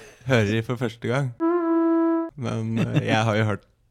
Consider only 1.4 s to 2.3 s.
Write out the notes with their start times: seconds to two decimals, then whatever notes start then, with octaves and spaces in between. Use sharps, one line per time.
1.41 E4
1.52 F4
1.62 E4